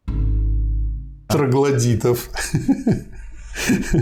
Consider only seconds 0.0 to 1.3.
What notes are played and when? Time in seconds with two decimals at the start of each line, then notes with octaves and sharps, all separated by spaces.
0.08 G#1 C#3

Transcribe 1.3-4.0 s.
троглодитов.